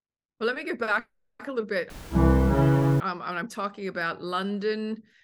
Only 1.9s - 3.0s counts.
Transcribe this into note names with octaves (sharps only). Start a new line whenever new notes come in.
C2 E3
C#3 E3